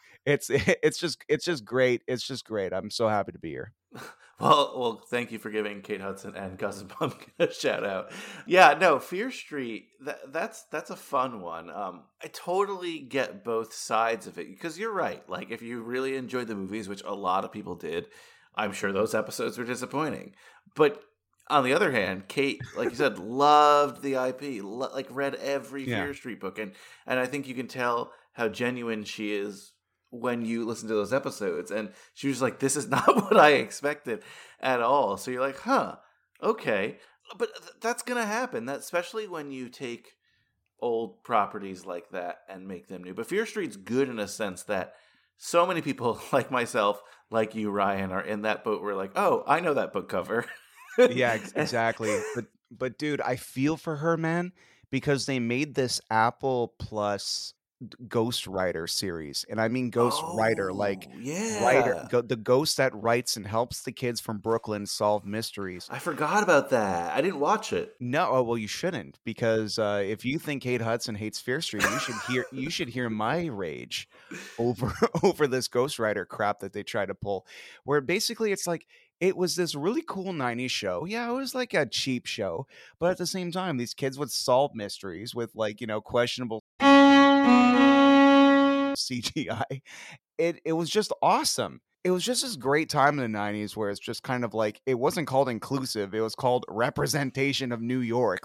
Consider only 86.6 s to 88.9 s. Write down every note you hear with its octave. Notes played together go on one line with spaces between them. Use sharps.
C#4
B3
C#4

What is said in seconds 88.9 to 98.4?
CGI. It it was just awesome. It was just this great time in the 90s where it's just kind of like it wasn't called inclusive, it was called representation of New York.